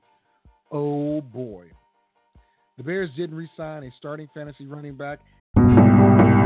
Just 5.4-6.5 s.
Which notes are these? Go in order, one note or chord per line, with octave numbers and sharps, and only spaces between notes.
G#2 B2
G2
G#2
C2
G3
C2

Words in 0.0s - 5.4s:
Oh boy. The Bears didn't re sign a starting fantasy running back